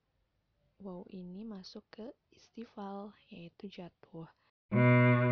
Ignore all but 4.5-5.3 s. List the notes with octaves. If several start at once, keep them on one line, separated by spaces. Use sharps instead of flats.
B2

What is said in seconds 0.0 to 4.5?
Wow ini masuk ke istifal, yaitu jatuh.